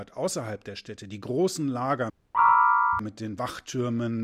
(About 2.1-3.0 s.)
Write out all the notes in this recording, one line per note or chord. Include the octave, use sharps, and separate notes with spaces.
A#5 B5 C#6 D6 E6 F6